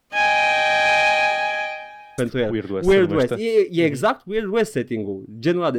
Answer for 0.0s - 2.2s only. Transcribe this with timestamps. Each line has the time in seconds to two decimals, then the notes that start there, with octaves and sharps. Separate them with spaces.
0.14 D#5 G5 G#5